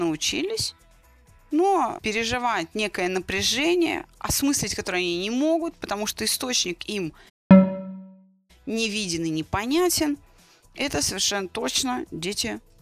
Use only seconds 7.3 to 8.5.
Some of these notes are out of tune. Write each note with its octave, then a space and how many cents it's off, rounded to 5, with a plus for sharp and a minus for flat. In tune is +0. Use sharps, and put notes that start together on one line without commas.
F#3 +40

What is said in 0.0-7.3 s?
научились, но переживают некое напряжение, осмыслить которое они не могут, потому что источник им